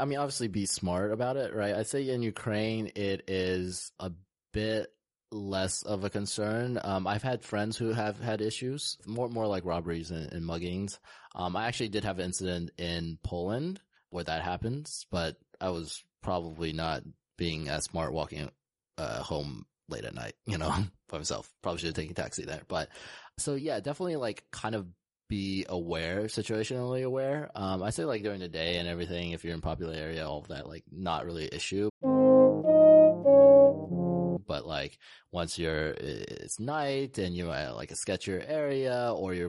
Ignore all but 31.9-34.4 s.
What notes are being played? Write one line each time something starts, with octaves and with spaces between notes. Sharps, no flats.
G#2 D#3 C4 C5
G#2 F3 D#4 D#5
G2 D#3 C#4 C#5
F2 C#3 F3